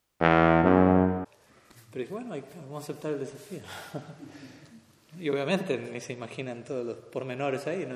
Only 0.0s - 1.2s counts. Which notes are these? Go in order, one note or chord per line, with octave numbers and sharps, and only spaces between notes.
E2
F#2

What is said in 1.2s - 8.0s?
Pero bueno, hay, vamos a aceptar el desafío. y obviamente ni se imaginan todos los pormenores ahí, ¿no?